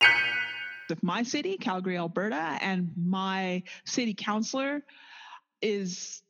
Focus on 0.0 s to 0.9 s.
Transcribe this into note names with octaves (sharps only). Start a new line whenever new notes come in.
F#6 G6 B6 C#7 D#7 F7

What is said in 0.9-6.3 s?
of my city, Calgary, Alberta, and my city councilor is